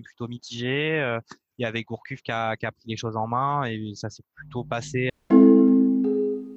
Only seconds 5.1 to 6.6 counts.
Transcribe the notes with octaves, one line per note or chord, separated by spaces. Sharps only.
G#3 C4 E4 A4
C4
G#4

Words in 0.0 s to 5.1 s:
plutôt mitigée. Euh, il y avait Gourcuff qui a, qui a, pris les choses en main et ça s'est plutôt passé